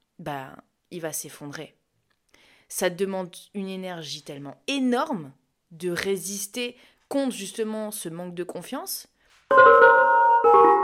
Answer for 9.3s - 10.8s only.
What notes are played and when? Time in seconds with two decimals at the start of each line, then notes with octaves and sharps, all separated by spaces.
9.51 C#5 C6
9.57 C5
9.66 A#4 C#5
9.72 C6
9.82 C5 A#5
10.44 A#4 G#5
10.54 G4
10.64 F4